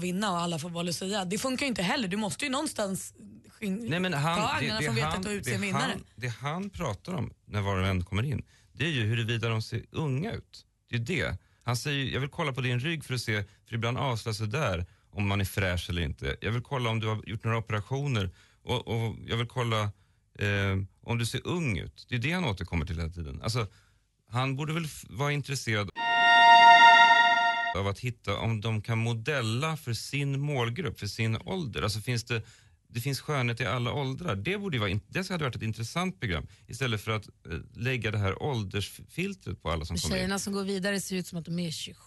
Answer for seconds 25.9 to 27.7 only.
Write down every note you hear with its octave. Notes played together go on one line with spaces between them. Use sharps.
F5 A#5